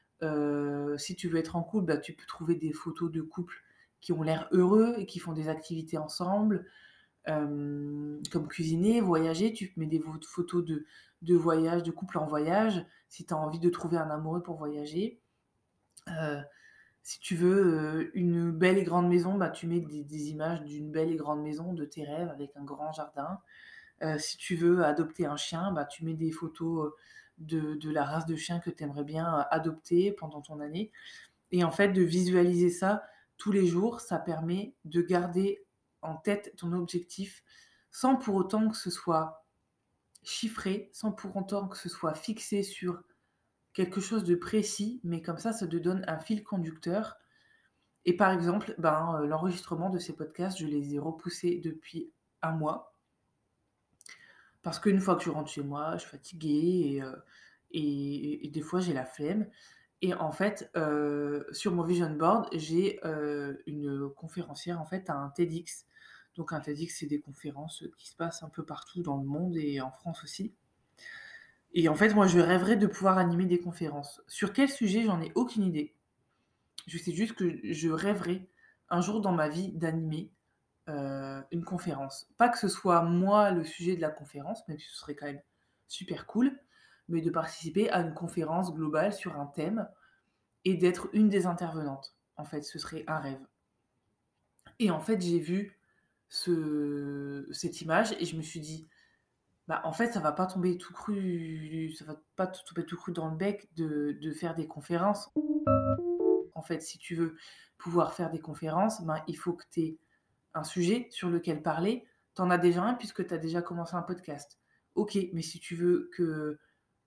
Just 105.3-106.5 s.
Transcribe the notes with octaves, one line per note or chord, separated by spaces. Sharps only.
D4 D#4
D#2 G#2 C4 C#5 D#5 E6
F4
E4 F#4 A4